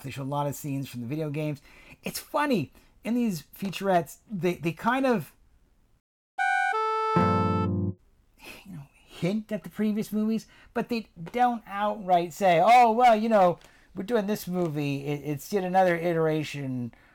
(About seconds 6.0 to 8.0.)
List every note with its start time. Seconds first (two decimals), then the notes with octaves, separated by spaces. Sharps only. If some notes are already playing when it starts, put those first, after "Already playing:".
6.39 F#5 G5
6.73 A4
7.16 G2 A#2 F3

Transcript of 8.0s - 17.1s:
you know hint at the previous movies, but they don't outright say oh well you know we're doing this movie. It, it's yet another iteration.